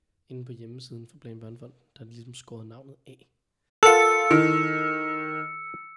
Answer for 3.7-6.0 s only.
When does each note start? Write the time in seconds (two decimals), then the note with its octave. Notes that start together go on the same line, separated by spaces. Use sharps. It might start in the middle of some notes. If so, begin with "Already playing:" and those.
3.83 F4 A4 A#4 F#5 E6 A6 C#7
4.31 D#3 E4